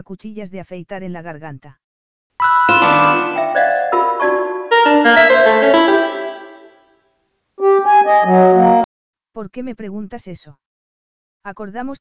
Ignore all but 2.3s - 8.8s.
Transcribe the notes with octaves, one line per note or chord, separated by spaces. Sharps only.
B5 E6 F#6
F4 E7
D#3 B3 D4
E5 G5
C5 D5 D#5 F5 F#5
F4 G4 A#4 B5 E6
D#4 F#4 D5 A5 C#6
A#4
D4
A#3
E5
C5
A3
C#4
E4
G4
G4
G#5
D#5
F#3
A#3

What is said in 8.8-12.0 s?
¿Por qué me preguntas eso? Acordamos